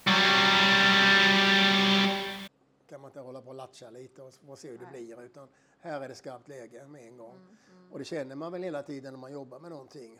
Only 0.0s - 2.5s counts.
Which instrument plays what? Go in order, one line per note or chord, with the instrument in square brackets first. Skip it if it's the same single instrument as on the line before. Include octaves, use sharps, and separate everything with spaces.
[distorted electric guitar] F#3 G3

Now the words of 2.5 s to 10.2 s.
kan man inte hålla på och latcha lite och få se hur det blir. Utan här är det skarpt läge med en gång. Mm, Och det känner man väl hela tiden när man jobbar med någonting.